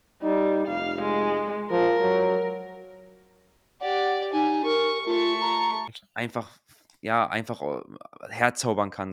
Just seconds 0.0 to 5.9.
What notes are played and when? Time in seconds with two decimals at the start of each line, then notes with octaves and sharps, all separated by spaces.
0.23 G3 D#4
0.68 F1 F5
1.02 G#3
1.71 F3 A#4
2.01 F#3
3.81 G4 D5 F#5
4.33 D#4 G#5
4.65 A#4 C#6
5.06 A3 F4 C#6
5.41 A#5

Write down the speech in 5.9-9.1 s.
einfach, ja, einfach äh, herzaubern kann.